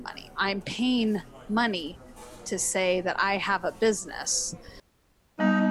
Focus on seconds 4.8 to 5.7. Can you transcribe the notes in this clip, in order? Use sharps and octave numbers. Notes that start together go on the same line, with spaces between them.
G3 B3 D#4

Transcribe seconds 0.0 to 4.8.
money. I'm paying money to say that I have a business.